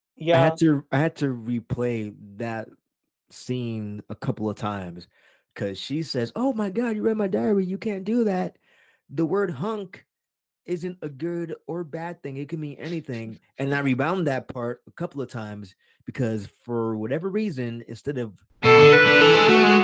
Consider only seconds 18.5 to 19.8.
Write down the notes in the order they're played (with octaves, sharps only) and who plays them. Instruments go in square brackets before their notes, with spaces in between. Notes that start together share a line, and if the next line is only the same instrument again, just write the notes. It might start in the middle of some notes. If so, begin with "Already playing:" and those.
[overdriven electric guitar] B2 [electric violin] A4
[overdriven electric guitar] D3
[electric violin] B4
[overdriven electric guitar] D3
[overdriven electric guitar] E3 [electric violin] A4
[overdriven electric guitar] G#3
[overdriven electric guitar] A3 [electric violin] F#4
[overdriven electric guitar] G#3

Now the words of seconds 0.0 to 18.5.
Yeah. had to I had to replay that scene a couple of times because she says, "Oh my god, you read my diary. You can't do that." The word hunk isn't a good or bad thing. It can mean anything. And I rebound that part a couple of times because for whatever reason, instead of